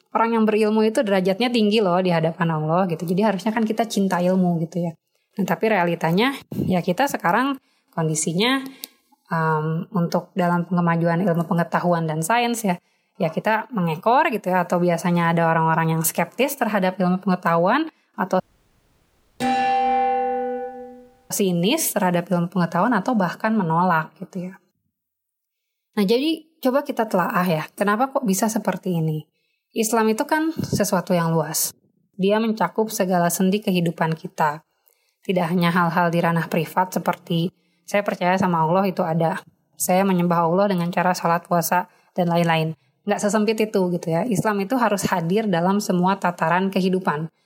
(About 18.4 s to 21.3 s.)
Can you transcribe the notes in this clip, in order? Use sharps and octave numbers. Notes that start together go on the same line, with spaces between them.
B3 G5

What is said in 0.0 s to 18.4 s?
orang yang berilmu itu derajatnya tinggi loh di hadapan Allah gitu. Jadi harusnya kan kita cinta ilmu gitu ya. Nah tapi realitanya ya kita sekarang kondisinya um, untuk dalam kemajuan ilmu pengetahuan dan sains ya ya kita mengekor gitu ya atau biasanya ada orang-orang yang skeptis terhadap ilmu pengetahuan atau